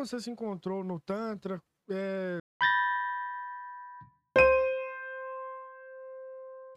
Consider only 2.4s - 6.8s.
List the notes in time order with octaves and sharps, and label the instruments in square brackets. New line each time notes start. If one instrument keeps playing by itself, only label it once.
[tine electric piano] B5 G6 A6 A#6
[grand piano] C5 D#7